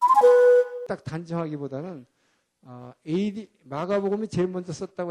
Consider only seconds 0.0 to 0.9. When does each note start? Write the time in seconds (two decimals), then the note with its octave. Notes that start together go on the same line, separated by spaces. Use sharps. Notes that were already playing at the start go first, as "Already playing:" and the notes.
0.02 B5
0.09 C6
0.15 G#5
0.22 B4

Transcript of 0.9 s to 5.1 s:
딱 단정하기보다는 어, AD 마가복음이 제일 먼저 썼다고